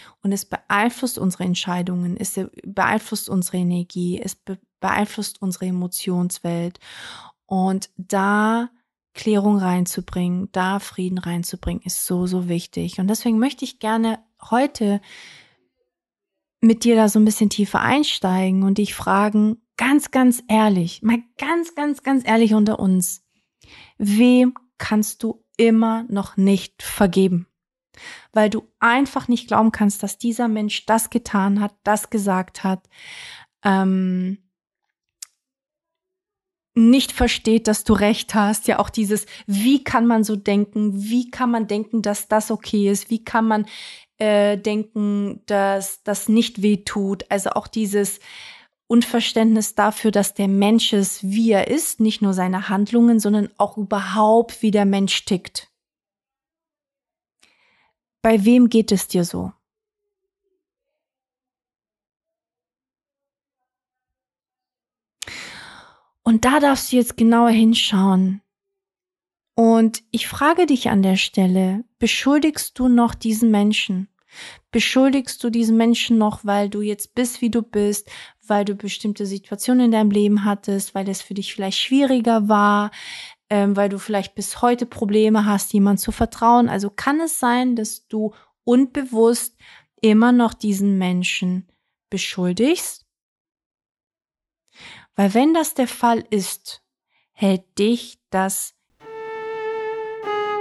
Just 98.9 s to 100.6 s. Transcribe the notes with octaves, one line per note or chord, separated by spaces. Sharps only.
A4
G#4